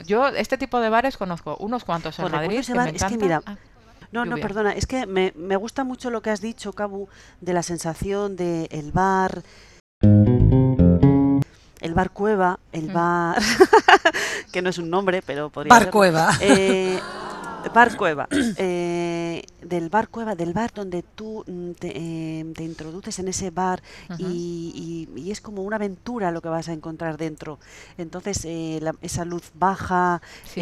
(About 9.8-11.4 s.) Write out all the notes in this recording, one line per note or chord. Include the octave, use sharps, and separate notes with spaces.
G#2
B2
G#1
C3
F2
C#3